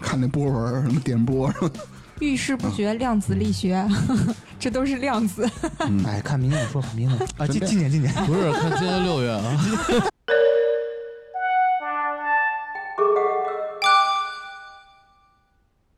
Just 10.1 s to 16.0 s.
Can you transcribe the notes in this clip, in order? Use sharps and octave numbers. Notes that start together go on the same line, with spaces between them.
A#4 C#5 D5
F#5
D4
A5
G5
G#4 A4 E5 C#6 D6
D5 D#5 F5 F#5 D#6
D#5 F5 E6
G5 D6 F#6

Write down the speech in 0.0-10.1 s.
看那波纹什么电波，遇事不决，量子力学，这都是量子。哎，看明年我说，吧明年 啊，今今年今年 不是，看今年六月啊，